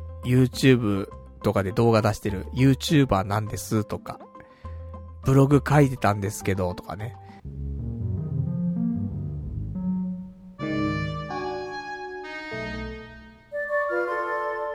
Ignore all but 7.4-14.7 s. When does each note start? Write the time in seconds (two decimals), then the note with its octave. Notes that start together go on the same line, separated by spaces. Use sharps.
7.45 C#2
7.78 A#2
8.00 F#2
8.17 D#3
8.31 C3
8.46 F3
8.76 A#3
8.95 G2
9.11 D2
9.43 G#1
9.75 F#3
10.59 C#2 G#2 D#3 D5
11.30 D4 F#4 G#5
12.24 D#4
12.51 B1 A3
13.51 D5
13.69 D5 C#6
13.88 F4 B4 F6
14.07 A4 D5 C6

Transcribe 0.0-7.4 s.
YouTube とかで動画出してる YouTuber なんですとか、ブログ書いてたんですけど、とかね。